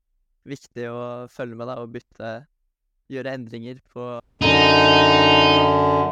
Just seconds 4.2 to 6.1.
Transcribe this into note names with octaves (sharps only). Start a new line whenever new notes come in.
F#2 D3 D#4